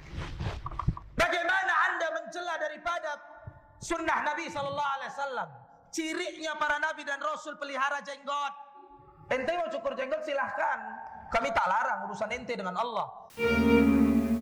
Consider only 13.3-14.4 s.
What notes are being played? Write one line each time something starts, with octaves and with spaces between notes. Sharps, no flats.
D#2 C#3 A3 A#4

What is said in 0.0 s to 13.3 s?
Bagaimana anda mencela daripada sunnah Nabi Sallallahu Alaihi Wasallam? Cirinya para Nabi dan Rasul pelihara jenggot. Ente mau cukur jenggot silahkan. Kami tak larang urusan ente dengan Allah.